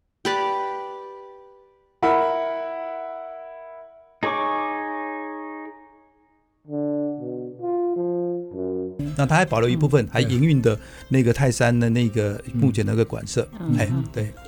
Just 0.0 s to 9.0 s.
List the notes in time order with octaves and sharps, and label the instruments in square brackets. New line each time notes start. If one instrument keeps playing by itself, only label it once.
[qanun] G4 B4 D5
[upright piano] E4 A#4 F#5 B5
[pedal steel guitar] D#4 G#4 C#5 C#6 D6
[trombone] D3
B2
F4
F3
F#2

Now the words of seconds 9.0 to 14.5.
那他还保留一部分，还营运的那个泰山的那个目前那个馆舍，哎，对。